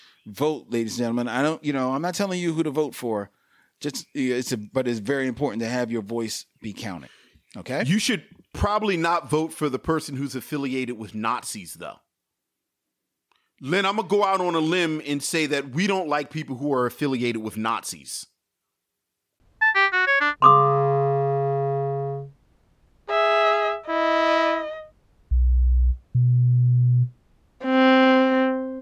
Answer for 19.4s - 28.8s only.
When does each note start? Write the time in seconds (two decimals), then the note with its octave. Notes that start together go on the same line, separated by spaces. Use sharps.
19.62 A5
19.75 G4
19.93 F#4
20.07 C#5
20.21 D4
20.42 C#3 C6 D6 D#6
23.10 G#4 E5
23.89 E4 D#5
25.31 B1
26.15 B2
27.65 C4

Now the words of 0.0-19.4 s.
vote, ladies and gentlemen. I don't. You know, I'm not telling you who to vote for. Just it's a, but it's very important to have your voice be counted. Okay. You should probably not vote for the person who's affiliated with Nazis, though. Lynn, I'm gonna go out on a limb and say that we don't like people who are affiliated with Nazis.